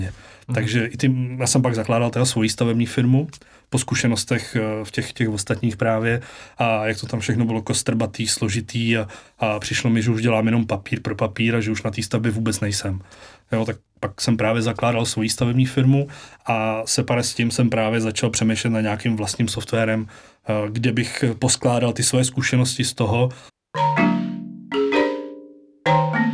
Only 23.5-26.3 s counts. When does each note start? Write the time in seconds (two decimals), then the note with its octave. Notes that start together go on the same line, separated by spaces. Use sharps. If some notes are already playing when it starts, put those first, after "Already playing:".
23.75 D3 C#5 A#5 B5
23.96 F#3 G#3 A#3 D4 E4 F#4
24.72 C#4 G#4
24.92 D4 G4 A#4 C5 D5 B5
25.86 D#3 D#4 C5 C#5 G5 A#5
26.13 A3 A#3 C4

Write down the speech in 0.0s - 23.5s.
Hmm. Takže i tím, já jsem pak zakládal teda svoji stavební firmu po zkušenostech eh, v těch, těch ostatních právě a jak to tam všechno bylo kostrbatý, složitý a, a přišlo mi, že už dělám jenom papír pro papír a že už na té stavbě vůbec nejsem. Jo, tak pak jsem právě zakládal svoji stavební firmu a separe s tím jsem právě začal přemýšlet na nějakým vlastním softwarem, eh, kde bych poskládal ty své zkušenosti z toho,